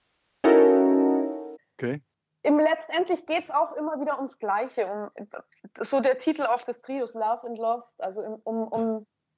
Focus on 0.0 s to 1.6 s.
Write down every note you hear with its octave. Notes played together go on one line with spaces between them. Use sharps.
C#4 D#4 E4 F#4 A4 A#4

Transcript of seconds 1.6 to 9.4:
okay. im letztendlich geht es auch immer wieder ums Gleiche. Um, so der Titel auf des Trios, Love and Lost, also um, um um